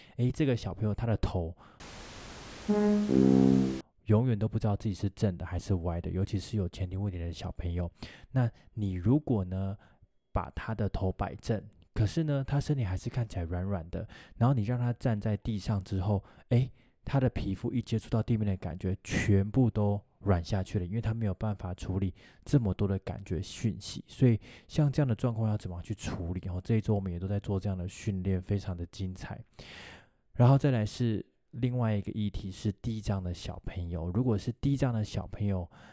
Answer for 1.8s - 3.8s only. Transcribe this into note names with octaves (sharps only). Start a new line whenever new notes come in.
G#3
C2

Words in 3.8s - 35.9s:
永远都不知道自己是正的还是歪的，尤其是有前庭问题的小朋友。那你如果呢，把他的头摆正，可是呢，他身体还是看起来软软的，然后你让他站在地上之后，诶，他的皮肤一接触到地面的感觉，全部都软下去了，因为他没有办法处理这么多的感觉讯息。所以像这样的状况要怎么去处理？然哦，这一周我们也都在做这样的训练，非常的精彩。然后再来是。另外一个议题是低障的小朋友，如果是低障的小朋友